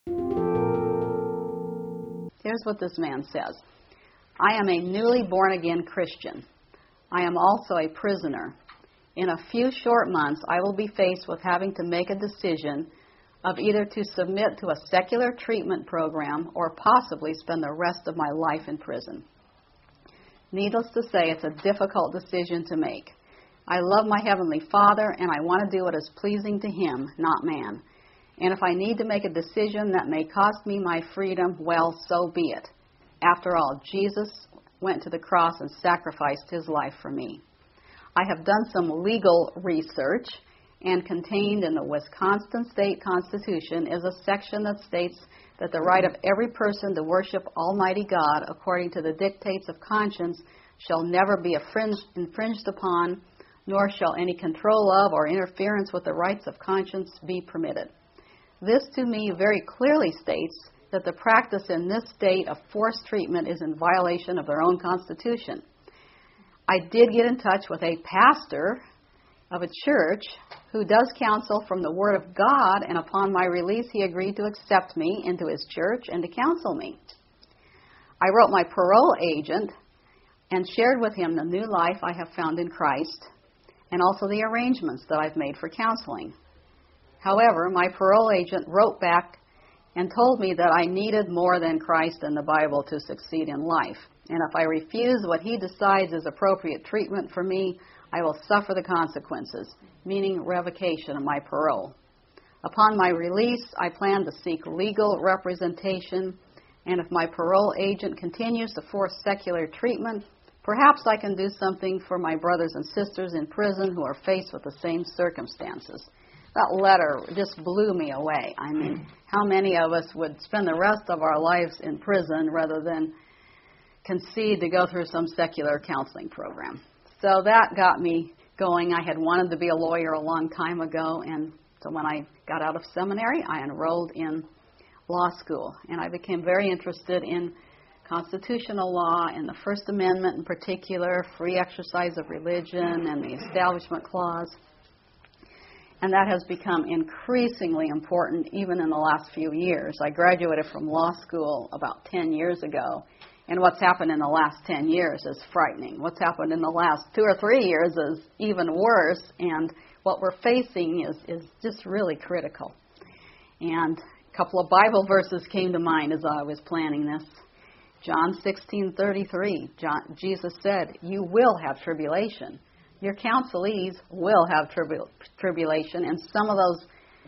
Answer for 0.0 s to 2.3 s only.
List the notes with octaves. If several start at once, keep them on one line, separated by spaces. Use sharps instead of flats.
F4
C4 G4
G4
F3 A4
A#2 A#4
A#2 A4
A#2
A4
A#2
F3
F3
A#3
F3
F3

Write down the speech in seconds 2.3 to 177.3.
Here's what this man says I am a newly born again Christian. I am also a prisoner. In a few short months, I will be faced with having to make a decision of either to submit to a secular treatment program or possibly spend the rest of my life in prison. Needless to say, it's a difficult decision to make. I love my Heavenly Father and I want to do what is pleasing to Him, not man. And if I need to make a decision that may cost me my freedom, well, so be it. After all, Jesus went to the cross and sacrificed His life for me. I have done some legal research and contained in the Wisconsin State Constitution is a section that states that the right of every person to worship Almighty God according to the dictates of conscience shall never be infringed upon, nor shall any control of or interference with the rights of conscience be permitted. This to me very clearly states that the practice in this state of forced treatment is in violation of their own constitution. I did get in touch with a pastor of a church who does counsel from the Word of God, and upon my release, he agreed to accept me into his church and to counsel me. I wrote my parole agent and shared with him the new life I have found in Christ and also the arrangements that I've made for counseling. However, my parole agent wrote back and told me that I needed more than Christ and the Bible to succeed in life. And if I refuse what he decides is appropriate treatment for me, I will suffer the consequences, meaning revocation of my parole. Upon my release, I plan to seek legal representation, and if my parole agent continues to force secular treatment, perhaps I can do something for my brothers and sisters in prison who are faced with the same circumstances. That letter just blew me away. I mean, how many of us would spend the rest of our lives in prison rather than concede to go through some secular counseling program? So that got me going. I had wanted to be a lawyer a long time ago, and so when I got out of seminary, I enrolled in law school, and I became very interested in constitutional law and the First Amendment in particular, free exercise of religion, and the Establishment Clause. And that has become increasingly important even in the last few years. I graduated from law school about 10 years ago, and what's happened in the last 10 years is frightening. What's happened in the last two or three years is even worse, and what we're facing is, is just really critical. And a couple of Bible verses came to mind as I was planning this. John 16:33, Jesus said, "You will have tribulation. Your counselees will have tribu- tribulation, and some of those